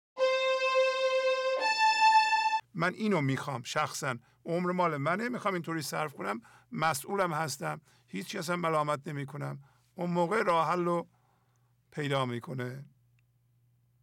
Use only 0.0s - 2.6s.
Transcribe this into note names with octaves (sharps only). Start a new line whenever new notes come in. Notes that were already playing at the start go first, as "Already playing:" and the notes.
C5
A5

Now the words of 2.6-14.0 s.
من اینو می‌خوام شخصا. عمر مال منه می‌خوام اینطوری صرف کنم. مسئولم هستم. هیچ کس هم ملامت نمی کنم اون موقع راه حل رو پیدا می‌کنه.